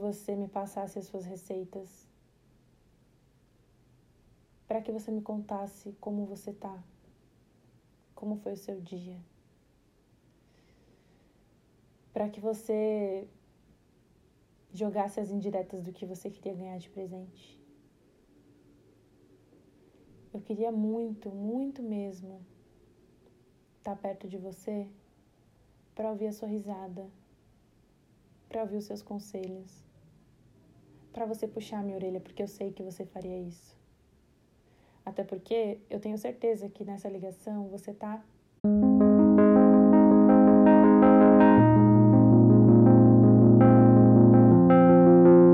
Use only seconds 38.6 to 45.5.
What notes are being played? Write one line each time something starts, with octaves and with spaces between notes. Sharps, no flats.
G#3
C4
G#3
D#4
G#3
C4
G#3
D#4
G#3
C4
G#3
D#4
G#3
C4
G#3
D#4
A#2
G#3
A#2
C4
A#2
G#3
A#2
C4
A#2
G#3
A#2
C4
A#2
G#3
A#2
C4
F3
C4
F3
F4
F3